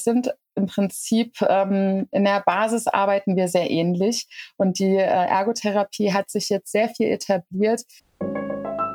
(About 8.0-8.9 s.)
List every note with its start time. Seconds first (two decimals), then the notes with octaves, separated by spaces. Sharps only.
8.20 G#1 G#2 F#3 C#4 C#5
8.35 C#5
8.50 C#5
8.65 E5
8.79 E6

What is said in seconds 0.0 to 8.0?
sind im Prinzip ähm, in der Basis arbeiten wir sehr ähnlich. Und die äh, Ergotherapie hat sich jetzt sehr viel etabliert